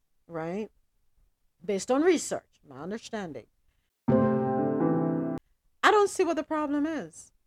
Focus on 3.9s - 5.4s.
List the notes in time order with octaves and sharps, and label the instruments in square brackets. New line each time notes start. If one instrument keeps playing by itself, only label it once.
[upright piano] C3 [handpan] A3 C4 G4 C5
[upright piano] D3
E3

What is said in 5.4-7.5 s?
I don't see what the problem is.